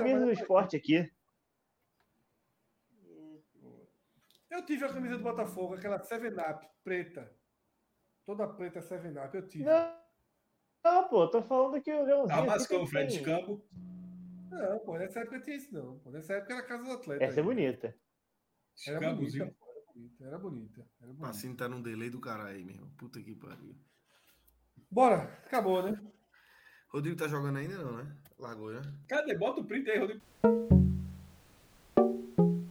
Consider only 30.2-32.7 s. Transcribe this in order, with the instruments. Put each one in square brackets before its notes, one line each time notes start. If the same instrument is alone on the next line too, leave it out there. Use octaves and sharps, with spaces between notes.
[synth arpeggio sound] A3 A#4 E5
E2 C#3 F#3
A#3 F#4 G4 D5
F3 G#4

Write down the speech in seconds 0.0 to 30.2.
camisas do esporte aqui. Eu tive a camisa do Botafogo, aquela 7-Up, preta. Toda preta 7-Up, eu tive. Não, não, pô, tô falando que o Leãozinho. Ah, mas como Fred de campo. Não, pô, nessa época tinha isso, não. Pô, nessa época era a casa do atleta. Essa é aí. bonita. Era bonita, Campozinho. pô, era bonita, era bonita. Era O bonita. Tá num delay do caralho aí, meu irmão. Puta que pariu. Bora, acabou, né? Rodrigo tá jogando ainda, não, né? Largou, né? Cadê? Bota o print aí, Rodrigo